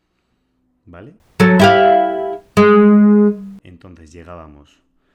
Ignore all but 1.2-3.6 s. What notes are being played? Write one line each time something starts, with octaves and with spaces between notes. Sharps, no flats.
F#3 A4
E4 G4 F5
G#3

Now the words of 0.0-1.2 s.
¿vale?